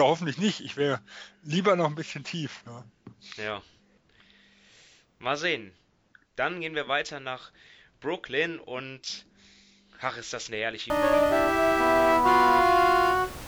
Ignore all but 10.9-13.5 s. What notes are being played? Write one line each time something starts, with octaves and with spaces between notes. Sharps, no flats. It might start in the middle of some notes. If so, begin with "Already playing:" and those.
Already playing: D4 D#4 D#5
C#5
D5
D#5
E4 G4 E5
B3
F4 F#4 F5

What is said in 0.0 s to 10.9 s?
hoffentlich nicht. Ich wäre lieber noch ein bisschen tief. Ja. ja. Mal sehen. Dann gehen wir weiter nach Brooklyn und Ach, ist das eine herrliche